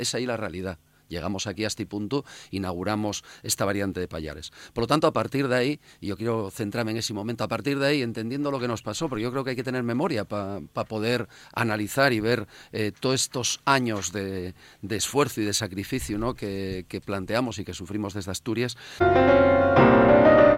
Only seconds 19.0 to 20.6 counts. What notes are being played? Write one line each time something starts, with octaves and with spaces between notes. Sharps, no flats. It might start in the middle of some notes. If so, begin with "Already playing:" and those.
Already playing: F#1 F4 F#4
C4
C#4
C2 A#2 G3 A#3 C4
C#4
D4
D#4
D4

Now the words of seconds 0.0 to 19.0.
Es ahí la realidad. Llegamos aquí a este punto, inauguramos esta variante de Payares. Por lo tanto, a partir de ahí, y yo quiero centrarme en ese momento, a partir de ahí, entendiendo lo que nos pasó, porque yo creo que hay que tener memoria para pa poder analizar y ver eh, todos estos años de, esfuerzo y de sacrificio ¿no? que, que, planteamos y que sufrimos desde Asturias,